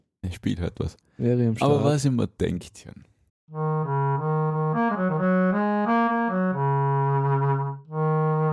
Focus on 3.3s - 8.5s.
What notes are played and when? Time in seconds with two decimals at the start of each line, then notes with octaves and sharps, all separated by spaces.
3.50 D#3
3.84 C#3
4.17 D#3
4.52 D#3
4.74 A#3
4.91 G#3
4.96 F#3
5.09 D#3
5.19 F#3
5.52 G#3
5.86 A#3
6.09 A#3
6.30 F#3
6.53 C#3
7.87 D#3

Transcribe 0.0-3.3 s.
Das Spiel hat was. ich. Aber was ich mir denkt, Jan,